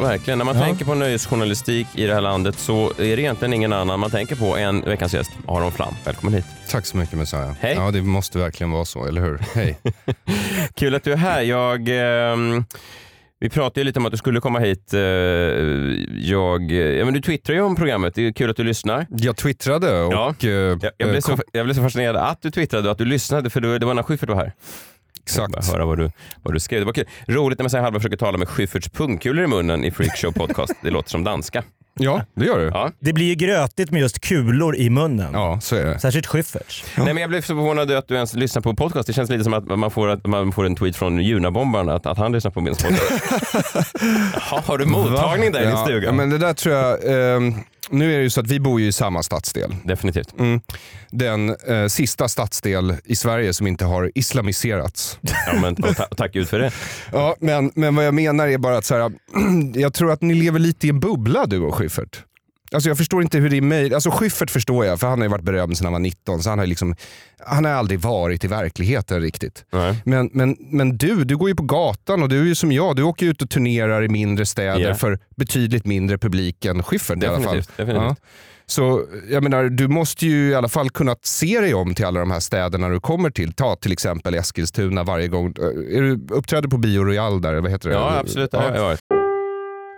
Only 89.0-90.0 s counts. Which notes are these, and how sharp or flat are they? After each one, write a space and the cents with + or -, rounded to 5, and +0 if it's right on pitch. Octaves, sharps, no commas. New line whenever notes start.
G4 +15